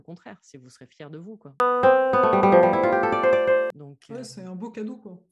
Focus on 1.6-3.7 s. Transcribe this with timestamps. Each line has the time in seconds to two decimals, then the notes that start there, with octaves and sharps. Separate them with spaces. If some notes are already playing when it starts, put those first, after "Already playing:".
Already playing: B3
1.83 C4
2.13 B3
2.23 A3
2.33 G3
2.43 G3
2.52 F3
2.63 G3
2.73 E4
2.83 F4
2.92 G4
3.03 A4
3.12 D5
3.23 C5
3.33 D5
3.47 C5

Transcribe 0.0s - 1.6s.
Au contraire, si vous serez fier de vous, quoi.